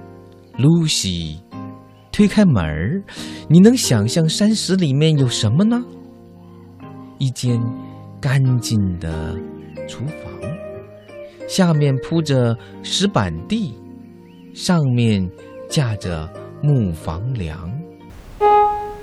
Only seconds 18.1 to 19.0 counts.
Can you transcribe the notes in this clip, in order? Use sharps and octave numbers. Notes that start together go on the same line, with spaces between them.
G#4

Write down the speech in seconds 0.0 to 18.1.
露西推开门儿，你能想象山石里面有什么呢？一间干净的厨房。下面铺着石板地，上面架着木房梁，